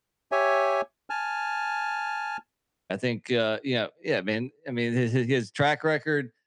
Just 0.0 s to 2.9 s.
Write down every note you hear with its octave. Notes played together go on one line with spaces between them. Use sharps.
G4 C#5 E5 G#5
G#5 A5 F6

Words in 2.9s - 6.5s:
I think, uh, you know, yeah, man. I mean, his, his track record,